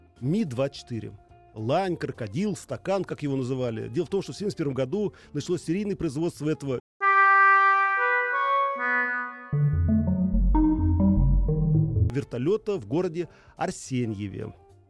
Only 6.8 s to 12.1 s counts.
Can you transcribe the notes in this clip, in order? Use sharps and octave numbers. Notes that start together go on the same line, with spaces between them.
G4
B4
C#5
B3
D3
F2
A3
F#3
F#1
D#4
F2
G3
F#1
D#3
A2
F2